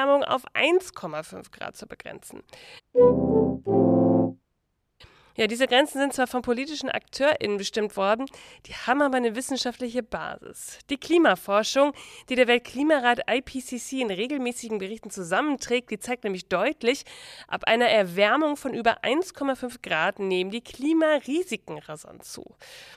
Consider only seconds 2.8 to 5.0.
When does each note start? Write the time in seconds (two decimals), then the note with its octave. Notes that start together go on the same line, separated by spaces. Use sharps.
2.96 E2 C3 G3 C4 B4
3.32 A4
3.68 A2 F3 C4 G4